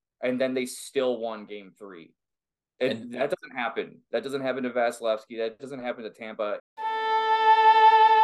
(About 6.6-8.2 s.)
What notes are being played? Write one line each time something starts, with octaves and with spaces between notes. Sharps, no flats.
A4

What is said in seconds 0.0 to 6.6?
and then they still won game three. And, And- that doesn't happen. That doesn't happen to Vasilevskiy. That doesn't happen to tampa.